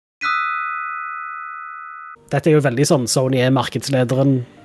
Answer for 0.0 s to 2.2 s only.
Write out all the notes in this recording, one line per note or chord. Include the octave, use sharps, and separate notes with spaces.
D#6 E6 F#6 B6 D#7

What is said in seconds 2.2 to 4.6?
Dette er jo veldig sånn Sony er markedslederen,